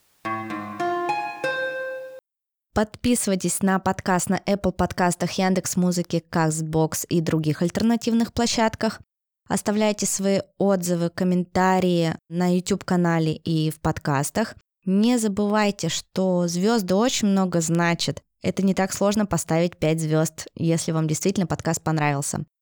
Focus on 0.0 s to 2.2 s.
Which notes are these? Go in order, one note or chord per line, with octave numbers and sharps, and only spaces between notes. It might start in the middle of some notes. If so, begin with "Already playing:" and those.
A2
G#2
F4
G#5
C5